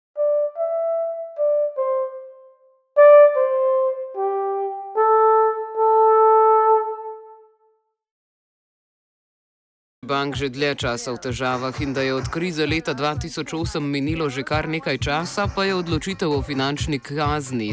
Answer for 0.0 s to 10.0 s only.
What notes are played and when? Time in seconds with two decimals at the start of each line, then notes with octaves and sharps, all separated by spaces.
0.17 D5
0.58 E5
1.38 D5
1.77 C5
2.97 D5
3.37 C5
4.17 G4
4.97 A4
5.77 A4